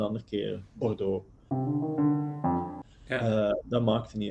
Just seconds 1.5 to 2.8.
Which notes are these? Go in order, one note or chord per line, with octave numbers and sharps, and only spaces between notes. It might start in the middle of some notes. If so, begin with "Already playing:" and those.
C3
D3
D#3
D3
F2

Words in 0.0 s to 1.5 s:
andere keer bordeaux.